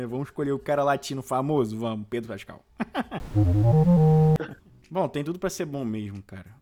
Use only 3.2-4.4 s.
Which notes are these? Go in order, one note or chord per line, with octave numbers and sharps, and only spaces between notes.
G#2
F2
G#2
A#2
D#3
F3
D#3